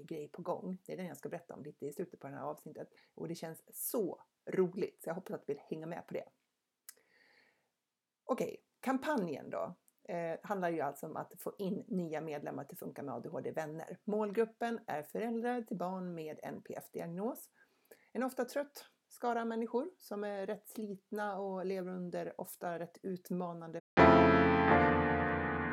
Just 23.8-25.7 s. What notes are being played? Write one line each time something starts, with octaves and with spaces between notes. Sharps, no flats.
F2 C#3 F3 A3 E4
E2 D3 F3 A#3 D4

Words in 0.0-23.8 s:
grej på gång. Det är den jag ska berätta om lite i slutet på det här avsnittet och det känns så roligt så jag hoppas att du vill hänga med på det. Okej, kampanjen då eh, handlar ju alltså om att få in nya medlemmar till Funka med ADHD-vänner. Målgruppen är föräldrar till barn med NPF-diagnos. En ofta trött skara människor som är rätt slitna och lever under ofta rätt utmanande